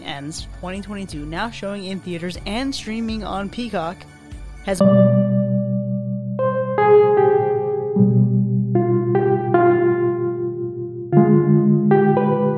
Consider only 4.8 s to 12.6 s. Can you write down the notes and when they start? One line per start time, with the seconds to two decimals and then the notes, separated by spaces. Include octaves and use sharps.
4.81 B2 G3 D5
6.39 C5
6.78 G#4
7.17 G4
7.96 B2 G3
8.75 F4
9.15 G4
9.54 F4
11.12 D3 G#3 F4
11.91 G4
12.17 B4